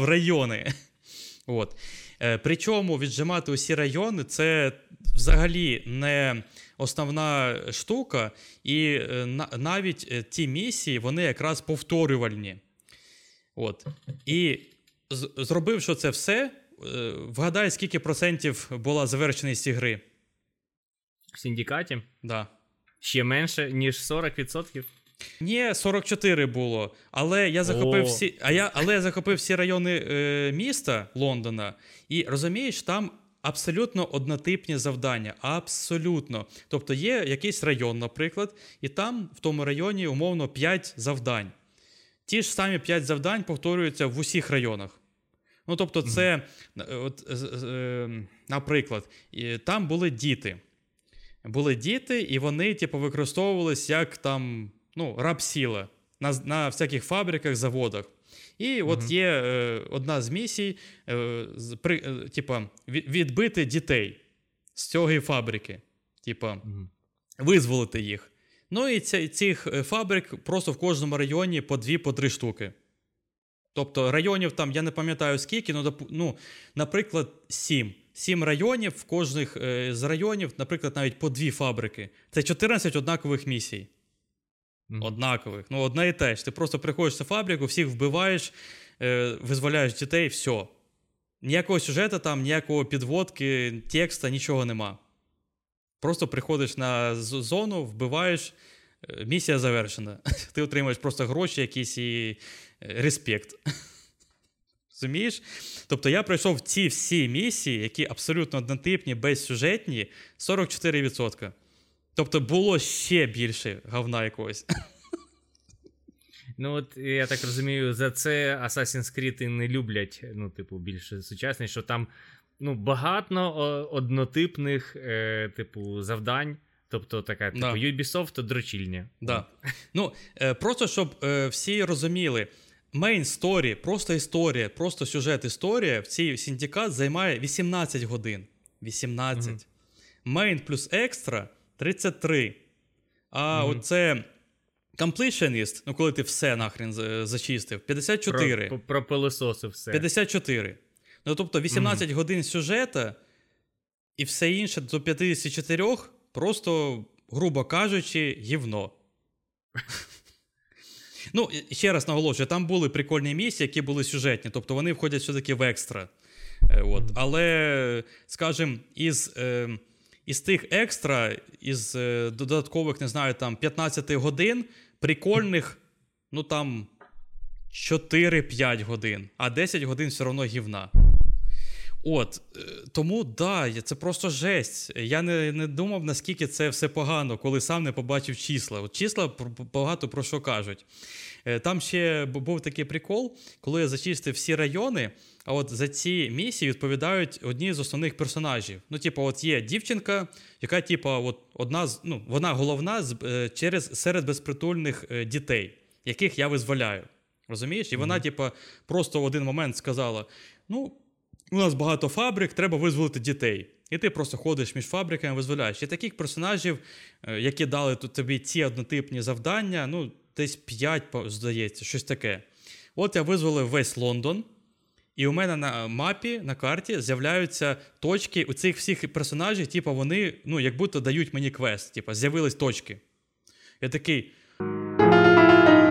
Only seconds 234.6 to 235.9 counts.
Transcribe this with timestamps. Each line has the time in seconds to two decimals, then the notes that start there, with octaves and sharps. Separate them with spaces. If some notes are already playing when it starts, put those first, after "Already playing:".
Already playing: G#2 D#3 F#3
234.99 A2 F3 G#4
235.12 F4
235.24 F4
235.37 E4
235.49 F4
235.66 D#4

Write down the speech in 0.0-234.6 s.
райони. От. Е, Причому віджимати усі райони це взагалі не основна штука, і е, навіть е, ті місії, вони якраз повторювальні. От. І зробивши це все, е, вгадай, скільки процентів була завершеність гри? В Сіндікаті? Да. Ще менше, ніж 40%? Ні, 44 було. Але я захопив всі а я, але я захопив всі райони е, міста Лондона, і розумієш, там абсолютно однотипні завдання. Абсолютно. Тобто є якийсь район, наприклад, і там в тому районі умовно 5 завдань. Ті ж самі 5 завдань повторюються в усіх районах. Ну, тобто, це, от, е, наприклад, там були діти. Були діти, і вони, типу, використовувались як там, ну, рабсіла на на всяких фабриках, заводах. І от є е, одна з місій, е, при, е, типа, відбити дітей з цієї фабрики, типа, визволити їх. Ну і ці, цих е, фабрик просто в кожному районі по дві, по три штуки. Тобто районів там, я не пам'ятаю скільки, ну, ну наприклад, сім. Сім районів, в кожних е, з районів, наприклад, навіть по дві фабрики. Це 14 однакових місій. Mm-hmm. Однакових. Ну, одне і те ж. Ти просто приходиш на фабрику, всіх вбиваєш, е, визволяєш дітей, все. Ніякого сюжету там, ніякого підводки, текста, нічого нема. Просто приходиш на зону, вбиваєш, е, місія завершена. Ти отримаєш просто гроші, якісь і е, респект. Розумієш? Тобто я пройшов ці всі місії, які абсолютно однотипні, безсюжетні, 44%. Тобто було ще більше говна якогось. Ну, от я так розумію, за це Assassin's Creed і не люблять, ну, типу, більше сучасні, що там ну, багато однотипних, е, типу, завдань. Тобто така, типу, да. Ubisoft дрочільня. Да. Ну, е, Просто щоб е, всі розуміли, main story, просто історія, просто сюжет історія в цій синдикат займає 18 годин. 18. Main угу. plus extra 33. А угу. оце Completionist, ну коли ти все нахрен зачистив, 54. Про, про пилососи все. 54. Ну тобто 18 mm. годин сюжета і все інше до 54 просто, грубо кажучи, гівно. Ну, ще раз наголошую, там були прикольні місії, які були сюжетні, тобто вони входять все-таки в екстра. Е, от. Але, скажімо, із. Е, із тих екстра, із е, додаткових, не знаю, там 15 годин, прикольних, ну там 4-5 годин, а 10 годин все одно гівна. От, е, тому да, це просто жесть. Я не не думав, наскільки це все погано, коли сам не побачив числа. От Числа багато про що кажуть. Е, там ще був такий прикол, коли я зачистив всі райони. А от за ці місії відповідають одні з основних персонажів. Ну, типу, от є дівчинка, яка, типу, от одна з ну, вона головна з, е, через серед безпритульних дітей, яких я визволяю. Розумієш? І вона, mm-hmm. типу, просто в один момент сказала: ну у нас багато фабрик, треба визволити дітей. І ти просто ходиш між фабриками, визволяєш. І таких персонажів, е, які дали тобі ці однотипні завдання, ну, десь 5, здається, щось таке. От я визволив весь Лондон, і у мене на мапі, на карті з'являються точки у цих всіх персонажів, типу, вони, ну, як будто дають мені квест, типу, з'явились точки. Я такий.